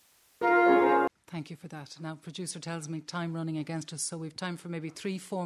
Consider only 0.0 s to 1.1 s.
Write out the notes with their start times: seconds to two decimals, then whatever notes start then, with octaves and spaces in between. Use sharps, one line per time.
0.41 F4 A#4
0.66 C#4 G#4 C#5
0.80 A#4 C5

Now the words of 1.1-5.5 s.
Thank you for that. Now, producer tells me time running against us, so we've time for maybe three, four